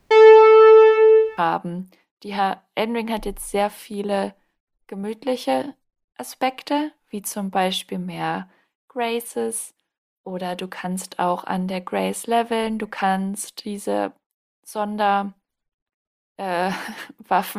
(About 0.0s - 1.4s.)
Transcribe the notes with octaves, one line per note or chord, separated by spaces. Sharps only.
A4